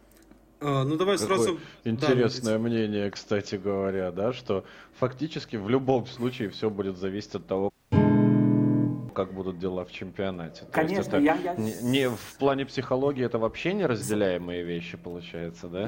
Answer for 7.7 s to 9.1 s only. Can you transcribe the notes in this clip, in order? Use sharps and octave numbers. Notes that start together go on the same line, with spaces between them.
B2 D3 E3 G#3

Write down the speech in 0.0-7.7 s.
А, ну давай Какое сразу... интересное мнение, кстати говоря, да, что фактически в любом случае все будет зависеть от того,